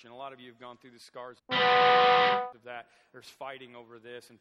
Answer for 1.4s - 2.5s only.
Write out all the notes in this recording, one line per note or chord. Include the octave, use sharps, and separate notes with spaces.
G3 G#3 B3